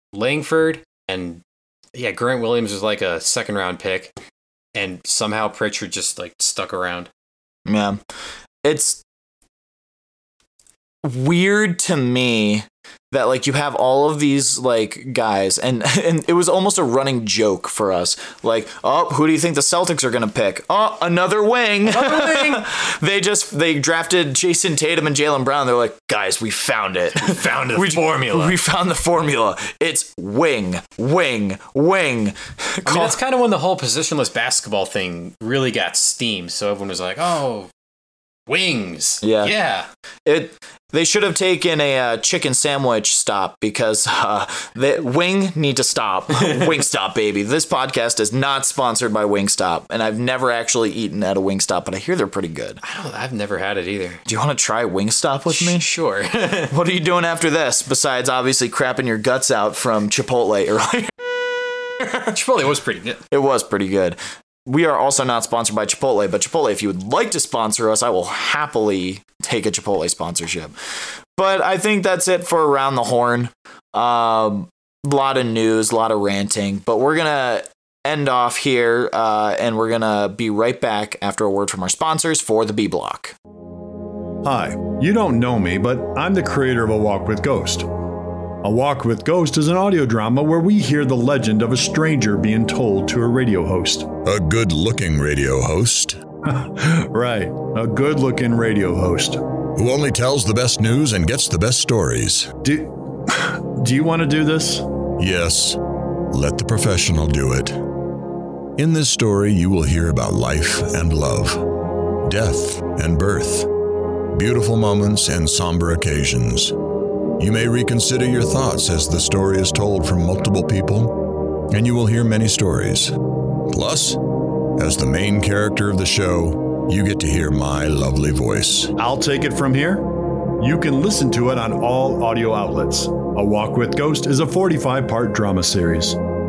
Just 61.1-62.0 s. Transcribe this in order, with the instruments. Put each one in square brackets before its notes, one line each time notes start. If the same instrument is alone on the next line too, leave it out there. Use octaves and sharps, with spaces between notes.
[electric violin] B4